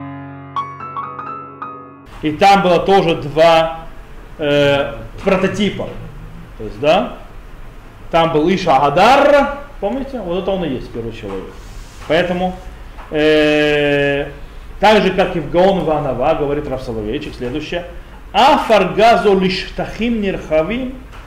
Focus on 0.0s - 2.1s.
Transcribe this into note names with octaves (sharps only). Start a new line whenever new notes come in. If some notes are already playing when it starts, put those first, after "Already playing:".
Already playing: F#2 C#3
C#6
E6
C#6
D#6
D#6
E6
D#6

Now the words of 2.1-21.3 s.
и там было тоже два э, прототипа, то есть, да, там был Иша Адар, помните, вот это он и есть первый человек. Поэтому э, так же, как и в Гаон Ванова, говорит Раф Соловейчик, следующее, Афаргазо лиштахим нирхавим